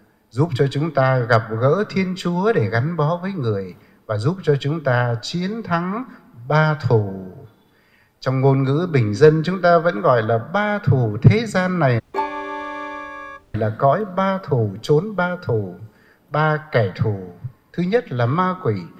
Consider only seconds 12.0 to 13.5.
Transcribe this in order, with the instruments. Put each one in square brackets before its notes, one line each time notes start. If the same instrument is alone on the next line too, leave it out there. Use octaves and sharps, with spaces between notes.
[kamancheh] D4 [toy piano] G4 G5 A5 [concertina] C#5 D6